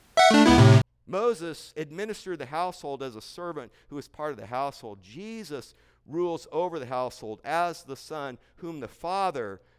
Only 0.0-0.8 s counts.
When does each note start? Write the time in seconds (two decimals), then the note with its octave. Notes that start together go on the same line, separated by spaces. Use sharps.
0.17 E5 F#5
0.31 A3 D4
0.46 C#2 B3 E4
0.58 A2 C3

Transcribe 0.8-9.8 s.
Moses administered the household as a servant who was part of the household. Jesus rules over the household as the son whom the father